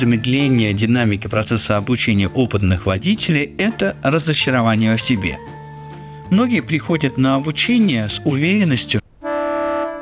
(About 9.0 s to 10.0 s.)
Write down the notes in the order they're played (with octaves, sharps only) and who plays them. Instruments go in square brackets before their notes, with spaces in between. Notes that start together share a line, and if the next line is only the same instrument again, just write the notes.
[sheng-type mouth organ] D4 E4